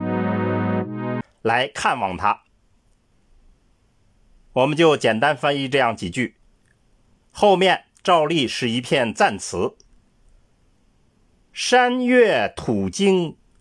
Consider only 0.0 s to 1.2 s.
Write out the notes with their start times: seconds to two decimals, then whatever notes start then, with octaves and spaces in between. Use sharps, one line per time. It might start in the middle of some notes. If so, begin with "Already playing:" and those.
Already playing: G#2 F#3 B3 D#4
0.81 B2 G#3 D#4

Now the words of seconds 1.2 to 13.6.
来看望他，我们就简单翻译这样几句。后面照例是一片赞词：山岳土精，